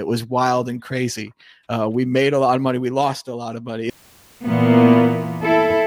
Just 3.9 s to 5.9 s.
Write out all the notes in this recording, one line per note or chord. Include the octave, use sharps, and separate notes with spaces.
A#2 E3 A#3 B3
E4 A4